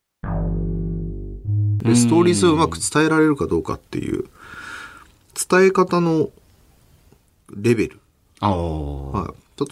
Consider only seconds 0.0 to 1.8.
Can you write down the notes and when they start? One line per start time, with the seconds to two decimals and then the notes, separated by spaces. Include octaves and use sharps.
0.23 G1 E3
1.44 G#2